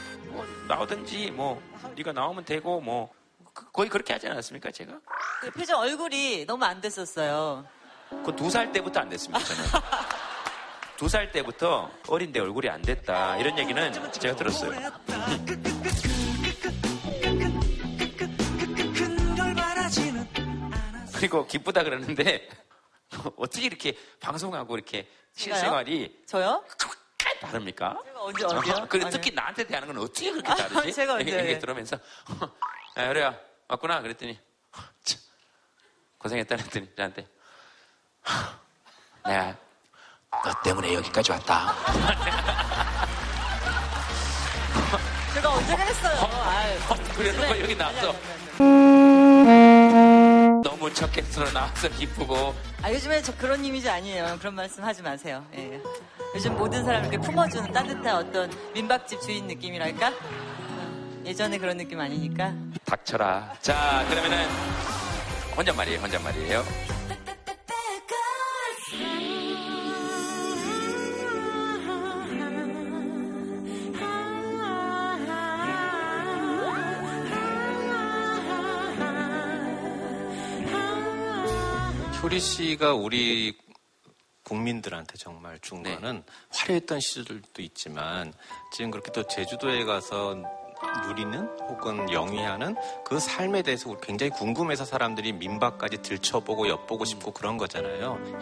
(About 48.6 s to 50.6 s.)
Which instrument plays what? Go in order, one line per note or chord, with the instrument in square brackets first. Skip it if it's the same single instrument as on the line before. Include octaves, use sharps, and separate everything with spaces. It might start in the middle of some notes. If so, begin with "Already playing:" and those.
Already playing: [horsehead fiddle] C#4
A#3
A#3